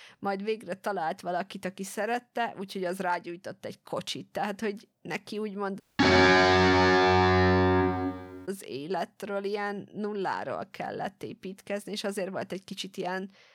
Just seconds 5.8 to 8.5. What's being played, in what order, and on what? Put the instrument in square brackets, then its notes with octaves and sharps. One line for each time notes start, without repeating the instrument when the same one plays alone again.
[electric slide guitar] C#4 F#4 C#5